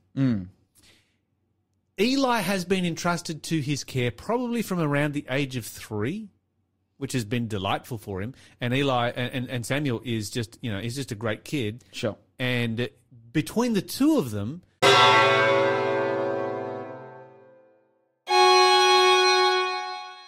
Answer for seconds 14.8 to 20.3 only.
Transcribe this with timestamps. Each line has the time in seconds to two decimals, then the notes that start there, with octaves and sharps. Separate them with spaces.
14.83 A2 C3 B3
18.30 F#4 G#5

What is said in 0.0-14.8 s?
Mm. Eli has been entrusted to his care probably from around the age of three which has been delightful for him. And Eli and, and, Samuel is just, you know, he's just a great kid. Sure. And between the two of them,